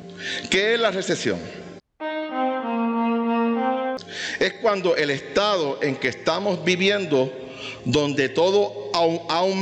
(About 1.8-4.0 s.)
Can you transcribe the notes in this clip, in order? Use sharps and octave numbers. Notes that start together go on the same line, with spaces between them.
D#4
C4
A#3
A#3
A#3
C4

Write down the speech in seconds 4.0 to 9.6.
Es cuando el estado en que estamos viviendo, donde todo ha